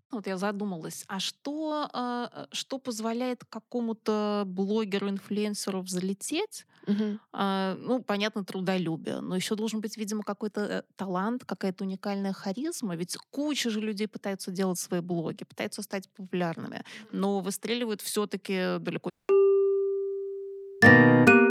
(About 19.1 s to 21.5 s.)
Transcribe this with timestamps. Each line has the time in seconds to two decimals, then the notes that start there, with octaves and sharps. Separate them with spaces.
19.29 G4
20.82 B2 D#3 A#3 A6 A#6
21.27 A#3 G4 F#6 D#7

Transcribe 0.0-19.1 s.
Вот я задумалась, а что, э, что позволяет какому-то блогеру, инфлюенсеру взлететь? Угу. Э, ну, понятно, трудолюбие, но еще должен быть, видимо, какой-то э, талант, какая-то уникальная харизма. Ведь куча же людей пытаются делать свои блоги, пытаются стать популярными, но выстреливают все-таки далеко